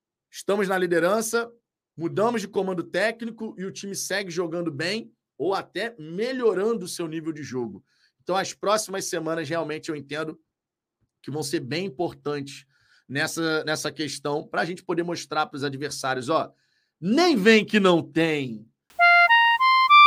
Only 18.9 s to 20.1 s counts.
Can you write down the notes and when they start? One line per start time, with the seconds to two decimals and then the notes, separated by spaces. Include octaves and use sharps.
18.99 F5
19.29 A#5
19.59 C6
19.89 D6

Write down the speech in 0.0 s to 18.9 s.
estamos na liderança, mudamos de comando técnico e o time segue jogando bem ou até melhorando o seu nível de jogo. Então, as próximas semanas, realmente, eu entendo que vão ser bem importantes nessa, nessa questão para a gente poder mostrar para os adversários: ó, nem vem que não tem.